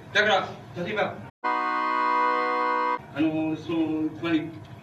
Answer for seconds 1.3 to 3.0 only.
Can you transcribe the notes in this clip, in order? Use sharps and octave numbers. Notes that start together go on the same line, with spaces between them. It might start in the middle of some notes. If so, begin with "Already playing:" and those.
B3 D#4 F#4 B4 C6